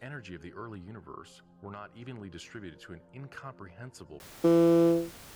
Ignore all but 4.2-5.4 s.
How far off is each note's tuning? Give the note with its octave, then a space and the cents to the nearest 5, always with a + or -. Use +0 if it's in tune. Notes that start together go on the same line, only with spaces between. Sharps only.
E3 +35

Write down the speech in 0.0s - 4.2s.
energy of the early universe were not evenly distributed to an incomprehensible